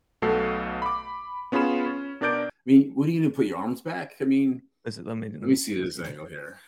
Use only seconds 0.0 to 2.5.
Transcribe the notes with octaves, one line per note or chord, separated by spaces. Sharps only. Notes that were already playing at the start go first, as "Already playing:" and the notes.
B1 B2 A3 F#4 A4 C7
B5 D6
B3 C#4 F4 G#4 B5 E7
C#4
B2 D4 A#4 D5 G6 D7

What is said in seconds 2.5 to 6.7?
mean, what are you going to put your arms back? I mean, Listen, let me let me see this angle here.